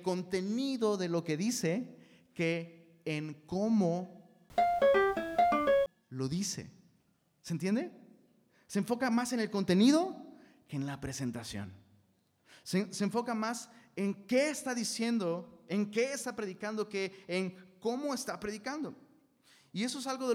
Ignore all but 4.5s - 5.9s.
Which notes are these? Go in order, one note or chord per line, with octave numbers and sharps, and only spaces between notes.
F5
C#5
G4
E4
F5
D4
C#5